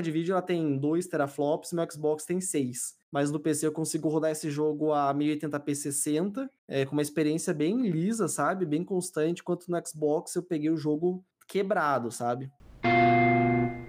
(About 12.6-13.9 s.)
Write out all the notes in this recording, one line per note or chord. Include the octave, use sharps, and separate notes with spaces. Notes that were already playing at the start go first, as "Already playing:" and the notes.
B2 F4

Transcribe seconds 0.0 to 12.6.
de vídeo ela tem 2 teraflops, meu Xbox tem 6 mas no PC eu consigo rodar esse jogo a 1080p 60, é, com uma experiência bem lisa, sabe? Bem constante, enquanto no Xbox eu peguei o jogo quebrado, sabe?